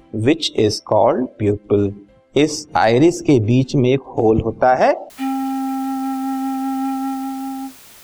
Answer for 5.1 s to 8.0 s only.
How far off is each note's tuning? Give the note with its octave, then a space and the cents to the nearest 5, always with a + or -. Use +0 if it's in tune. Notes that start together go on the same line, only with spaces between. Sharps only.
C4 +35